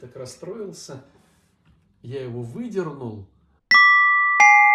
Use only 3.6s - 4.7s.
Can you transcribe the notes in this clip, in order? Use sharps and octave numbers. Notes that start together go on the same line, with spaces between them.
D6 B6
G#5 C7